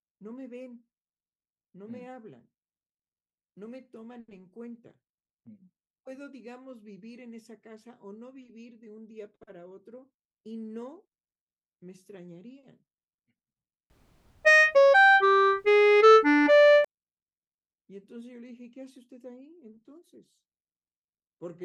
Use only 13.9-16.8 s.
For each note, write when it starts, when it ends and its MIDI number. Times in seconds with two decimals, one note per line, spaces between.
14.46 14.65 75
14.75 14.90 73
14.94 15.17 79
15.22 15.54 67
15.66 15.98 68
16.02 16.17 69
16.25 16.47 62
16.48 16.80 74